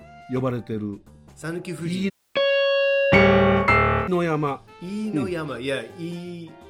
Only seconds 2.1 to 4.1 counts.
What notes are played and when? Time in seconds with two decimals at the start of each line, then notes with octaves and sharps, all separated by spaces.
2.37 C#5
3.12 D1 G3 C#7
3.68 D1 E6 C7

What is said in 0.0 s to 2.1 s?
呼ばれてる Sanuki 飯 Fuji.